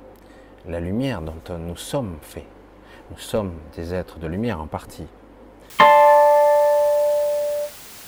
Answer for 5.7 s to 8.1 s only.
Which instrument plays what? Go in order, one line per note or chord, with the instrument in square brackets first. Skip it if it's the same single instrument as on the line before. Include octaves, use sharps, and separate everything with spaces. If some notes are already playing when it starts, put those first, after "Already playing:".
[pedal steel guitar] D5 A5 C6